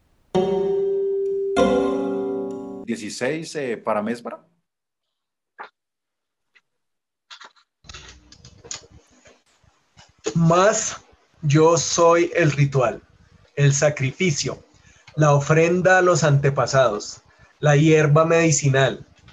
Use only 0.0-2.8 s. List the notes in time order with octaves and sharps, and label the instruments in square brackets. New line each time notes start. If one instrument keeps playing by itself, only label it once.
[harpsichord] F#3 [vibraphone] G4
[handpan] G3 B3 C#4 [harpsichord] B4 C5 F5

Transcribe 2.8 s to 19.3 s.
16 eh, para Mesbra. Más yo soy el ritual, el sacrificio, la ofrenda a los antepasados, la hierba medicinal